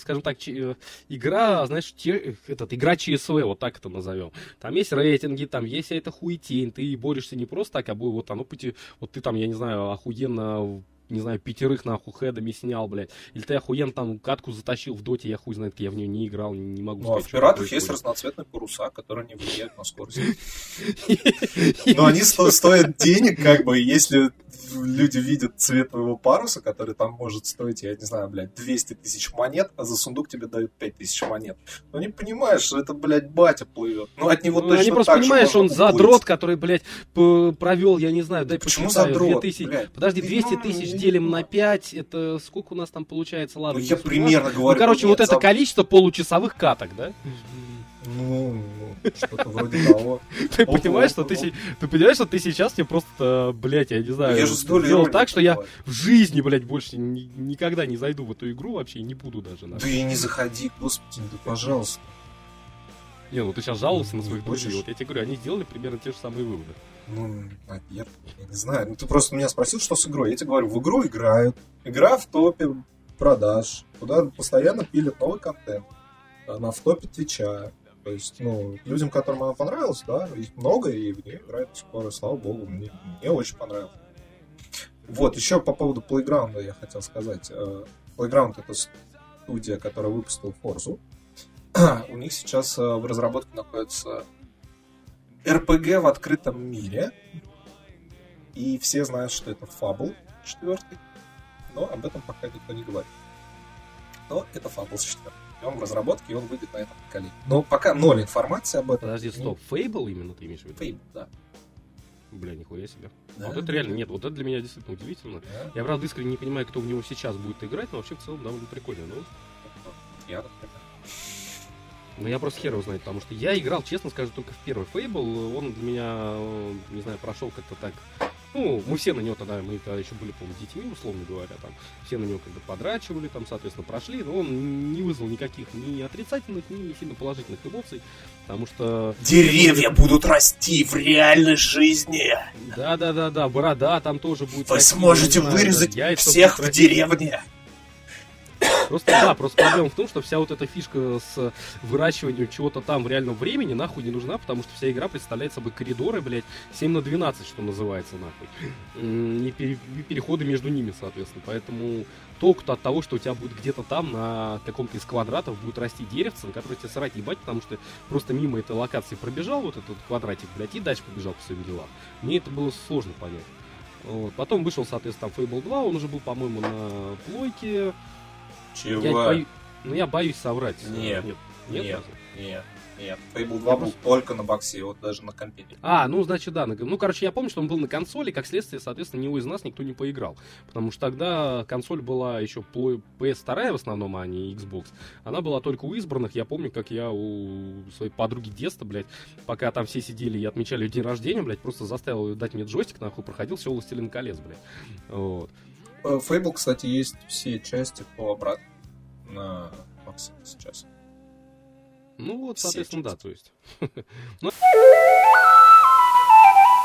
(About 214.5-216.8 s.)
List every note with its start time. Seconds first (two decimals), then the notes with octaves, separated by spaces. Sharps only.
214.62 F#5
214.73 A4
214.82 C5
214.92 E5
215.08 F#5
215.24 A5
215.34 F#6
215.44 E6
215.84 C6
215.99 B5
216.14 B5
216.30 A5
216.44 G5
216.55 G5
216.65 B5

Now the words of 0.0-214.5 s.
скажем так, э, игра, знаешь, те, этот, игра ЧСВ, вот так это назовем. Там есть рейтинги, там есть эта хуетень, ты борешься не просто так, а вот оно, вот ты там, я не знаю, охуенно не знаю, пятерых нахуй хедами снял, блядь. Или ты охуенно там катку затащил в доте, я хуй знает, я в нее не играл, не могу ну, сказать. а в пиратах есть разноцветные паруса, которые не влияют на скорость. Но они стоят денег, как бы, если люди видят цвет твоего паруса, который там может стоить, я не знаю, блядь, 200 тысяч монет, а за сундук тебе дают 5 тысяч монет. Ну не понимаешь, что это, блядь, батя плывет. Ну от него ну, точно Они просто так понимаешь, он задрот, который, блядь, провел, я не знаю, дай Почему задрот? 2000... Подожди, 200 тысяч делим на 5, это сколько у нас там получается, ладно. Ну я примерно говорю. Ну, короче, вот это количество получасовых каток, да? Ну, что-то вроде того. Ты понимаешь, что ты, ты понимаешь, что ты сейчас мне просто, блядь, я не знаю, я же сделал так, что я в жизни, блядь, больше никогда не зайду в эту игру вообще, не буду даже. Да и не заходи, господи, да пожалуйста. Не, ну ты сейчас жаловался на своих друзей. Вот я тебе говорю, они сделали примерно те же самые выводы. Ну, наверное, я не знаю. Ну, ты просто меня спросил, что с игрой. Я тебе говорю, в игру играют. Игра в топе продаж. Туда постоянно пилят новый контент. Она в топе Твича. То есть, ну, людям, которым она понравилась, да, их много, и в нее играют скоро, слава богу, мне, мне очень понравилось. Вот, еще по поводу Playground я хотел сказать. Э, Playground— это студия, которая выпустила Forza. У них сейчас э, в разработке находится RPG в открытом мире. И все знают, что это Fable четвертый. Но об этом пока никто не говорит. Но это Fable четвертый он в разработке, и он выйдет на этом поколении. Но пока ноль информации об этом. Подожди, стоп, Fable именно ты имеешь в виду? Fable, да. Бля, нихуя себе. Да? Вот это реально, нет, вот это для меня действительно удивительно. Да? Я, правда, искренне не понимаю, кто в него сейчас будет играть, но вообще в целом довольно прикольно. Ну. Я, например. Ну, я просто хер его знает, потому что я играл, честно скажу, только в первый Fable. Он для меня, не знаю, прошел как-то так ну, мы все на него тогда, мы тогда еще были, по-моему, детьми, условно говоря, там, все на него как бы подрачивали, там, соответственно, прошли, но он не вызвал никаких ни отрицательных, ни сильно положительных эмоций, потому что... Деревья будут расти в реальной жизни! Да-да-да-да, борода там тоже будет... Вы расти, сможете знаю, вырезать да, всех в деревне! Просто, да, просто проблема в том, что вся вот эта фишка с выращиванием чего-то там в реальном времени нахуй не нужна, потому что вся игра представляет собой коридоры, блядь, 7 на 12, что называется, нахуй. И, пере, и переходы между ними, соответственно. Поэтому толку-то от того, что у тебя будет где-то там на каком-то из квадратов будет расти деревце, на которое тебе срать ебать, потому что просто мимо этой локации пробежал вот этот квадратик, блядь, и дальше побежал по своим делам. Мне это было сложно понять. Вот. Потом вышел, соответственно, там Fable 2, он уже был, по-моему, на плойке. Чего? Я бою... Ну, я боюсь соврать. Нет. Нет, нет, нет. нет. Нет, Fable 2 я был просто... только на боксе, вот даже на компе. А, ну, значит, да. Ну, короче, я помню, что он был на консоли, как следствие, соответственно, него из нас никто не поиграл. Потому что тогда консоль была еще PS2 в основном, а не Xbox. Она была только у избранных. Я помню, как я у своей подруги детства, блядь, пока там все сидели и отмечали ее день рождения, блядь, просто заставил дать мне джойстик, нахуй, проходил все «Властелин колец», блядь. Вот. Э, Fable, кстати, есть все части по обратно на боксе сейчас. Ну вот, соответственно, да, то есть. ну,